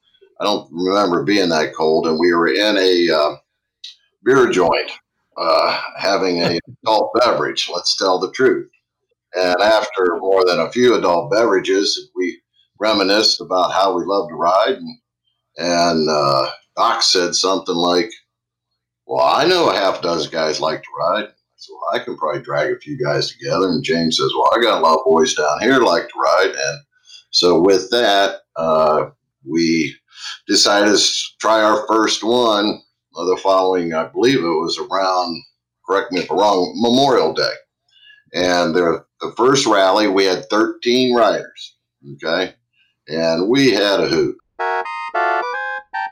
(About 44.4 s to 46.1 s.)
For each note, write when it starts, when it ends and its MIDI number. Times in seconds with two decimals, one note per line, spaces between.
44.59 44.81 66
44.59 44.81 70
44.59 44.81 76
44.59 44.81 80
44.85 45.08 82
44.85 45.08 84
44.85 45.08 87
45.14 45.40 65
45.14 45.40 66
45.14 45.40 69
45.14 45.40 74
45.14 45.40 76
45.14 45.40 77
45.42 45.53 71
45.42 45.53 86
45.53 45.78 72
45.53 45.78 80
45.94 46.06 79
45.94 46.06 81
45.94 46.06 82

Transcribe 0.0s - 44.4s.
I don't remember being that cold. And we were in a uh, beer joint uh, having a adult beverage. Let's tell the truth. And after more than a few adult beverages, we reminisced about how we love to ride. And, and uh, Doc said something like, Well, I know a half dozen guys like to ride. So I can probably drag a few guys together. And James says, Well, I got a lot of boys down here like to ride. And so with that, uh, we decided to try our first one the following, I believe it was around, correct me if I'm wrong, Memorial Day. And the, the first rally, we had 13 riders. Okay. And we had a hoot.